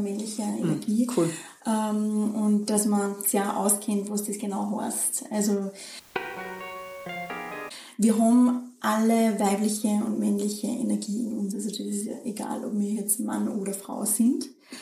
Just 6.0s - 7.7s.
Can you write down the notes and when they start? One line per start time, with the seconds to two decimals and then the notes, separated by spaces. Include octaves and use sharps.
6.16 F#4 G4 A#4 B4
6.37 F#3 F#4 A#4
6.61 C#5
7.06 F3 F5
7.30 B3 D#4 G4 G#4 A#4
7.51 D3 G#4 D#5